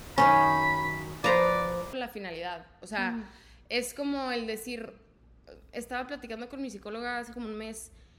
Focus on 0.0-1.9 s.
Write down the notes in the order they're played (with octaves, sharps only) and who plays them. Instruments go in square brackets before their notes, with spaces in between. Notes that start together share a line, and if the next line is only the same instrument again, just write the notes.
[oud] F#2 D#3 F#3 [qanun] C#4 [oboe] B5
[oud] F3 C5 [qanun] B4 A#5 [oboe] D5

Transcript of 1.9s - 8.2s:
la finalidad. O sea, es como el decir, estaba platicando con mi psicóloga hace como un mes